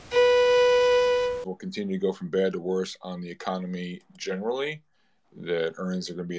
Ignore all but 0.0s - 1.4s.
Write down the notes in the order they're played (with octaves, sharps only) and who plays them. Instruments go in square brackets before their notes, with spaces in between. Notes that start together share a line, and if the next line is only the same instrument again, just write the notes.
[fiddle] B4